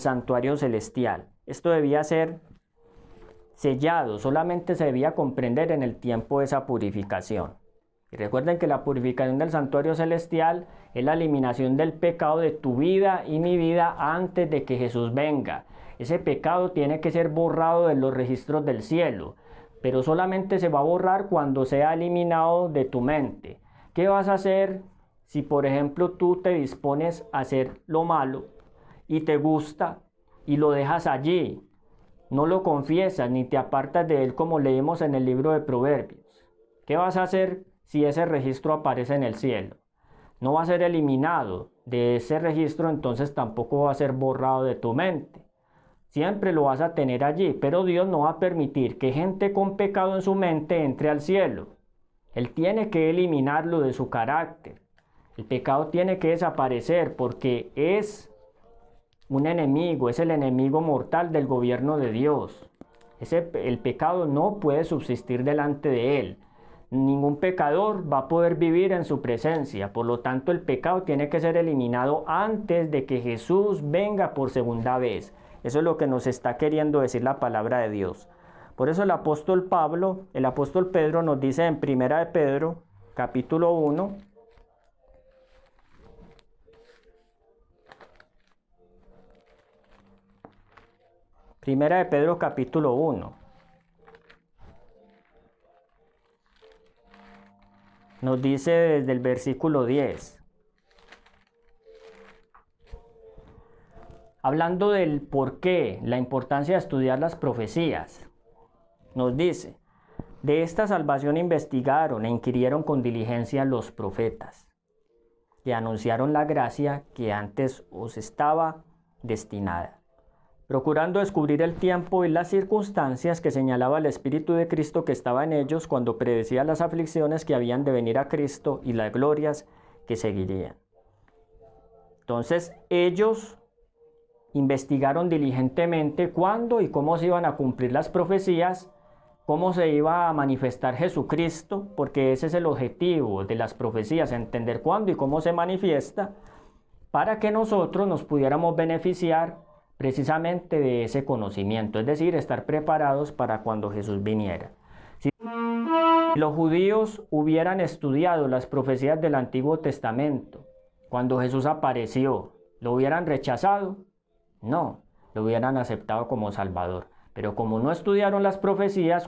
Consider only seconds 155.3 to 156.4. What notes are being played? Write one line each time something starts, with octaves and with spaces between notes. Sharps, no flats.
A#3
E4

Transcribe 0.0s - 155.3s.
santuario celestial. Esto debía ser sellado, solamente se debía comprender en el tiempo de esa purificación. Y recuerden que la purificación del santuario celestial es la eliminación del pecado de tu vida y mi vida antes de que Jesús venga. Ese pecado tiene que ser borrado de los registros del cielo, pero solamente se va a borrar cuando sea eliminado de tu mente. ¿Qué vas a hacer si por ejemplo tú te dispones a hacer lo malo y te gusta y lo dejas allí? No lo confiesas ni te apartas de él como leemos en el libro de Proverbios. ¿Qué vas a hacer si ese registro aparece en el cielo. No va a ser eliminado de ese registro, entonces tampoco va a ser borrado de tu mente. Siempre lo vas a tener allí, pero Dios no va a permitir que gente con pecado en su mente entre al cielo. Él tiene que eliminarlo de su carácter. El pecado tiene que desaparecer porque es un enemigo, es el enemigo mortal del gobierno de Dios. El pecado no puede subsistir delante de él. Ningún pecador va a poder vivir en su presencia. Por lo tanto, el pecado tiene que ser eliminado antes de que Jesús venga por segunda vez. Eso es lo que nos está queriendo decir la palabra de Dios. Por eso el apóstol Pablo, el apóstol Pedro nos dice en Primera de Pedro, capítulo 1, Primera de Pedro capítulo 1. Nos dice desde el versículo 10. Hablando del por qué, la importancia de estudiar las profecías, nos dice, de esta salvación investigaron e inquirieron con diligencia los profetas, que anunciaron la gracia que antes os estaba destinada. Procurando descubrir el tiempo y las circunstancias que señalaba el Espíritu de Cristo que estaba en ellos cuando predecía las aflicciones que habían de venir a Cristo y las glorias que seguirían. Entonces ellos investigaron diligentemente cuándo y cómo se iban a cumplir las profecías, cómo se iba a manifestar Jesucristo, porque ese es el objetivo de las profecías, entender cuándo y cómo se manifiesta, para que nosotros nos pudiéramos beneficiar precisamente de ese conocimiento, es decir, estar preparados para cuando Jesús viniera. Si